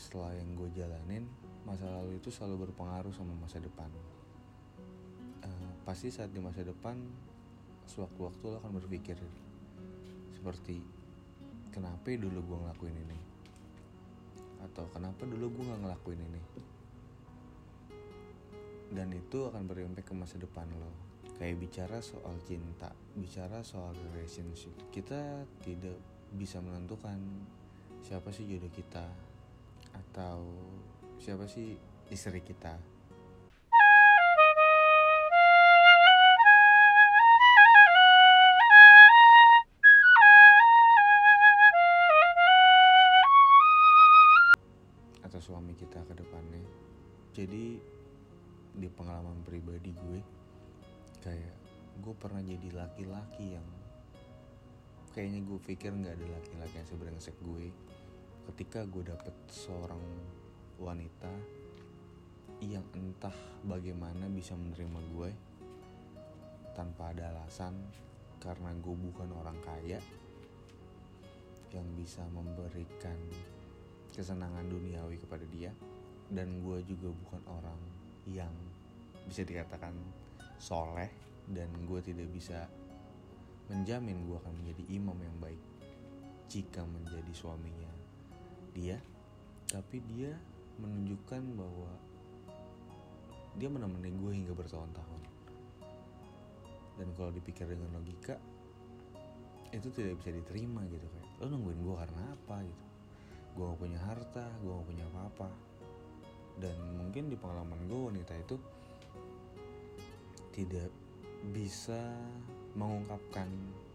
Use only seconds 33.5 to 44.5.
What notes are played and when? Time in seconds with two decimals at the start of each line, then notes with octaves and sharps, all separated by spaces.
33.72 A#5
33.79 G#5
34.17 F5
34.36 D#5
34.55 D#5
35.30 F5
36.06 F#5
36.37 A#5
36.44 G#5
37.19 A#5
37.39 B5
37.56 G#5
37.65 A#5
37.74 G#5
37.86 F5
37.95 F#5
38.60 A#5
38.70 G#5
39.08 A#5
39.83 G#6
40.02 F#6
40.16 A#5
40.21 G#5
40.59 A#5
40.97 G#5
41.72 F5
42.09 D#5
42.22 F5
42.35 F5
42.47 F#5
43.23 C#6
43.60 D#6
44.36 F6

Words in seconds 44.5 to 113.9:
Atau suami kita ke depannya? Jadi di pengalaman pribadi gue kayak gue pernah jadi laki-laki yang kayaknya gue pikir nggak ada laki-laki yang sebrengsek gue. Ketika gue dapet seorang wanita yang entah bagaimana bisa menerima gue tanpa ada alasan karena gue bukan orang kaya yang bisa memberikan kesenangan duniawi kepada dia. Dan gue juga bukan orang yang bisa dikatakan soleh dan gue tidak bisa menjamin gue akan menjadi imam yang baik jika menjadi suaminya dia. Tapi dia menunjukkan bahwa dia menemani gue hingga bertahun-tahun. Dan kalau dipikir dengan logika itu tidak bisa diterima gitu kayak lo nungguin gue karena apa gitu. Gue gak punya harta gue gak punya apa-apa. Dan mungkin di pengalaman gue wanita itu tidak bisa mengungkapkan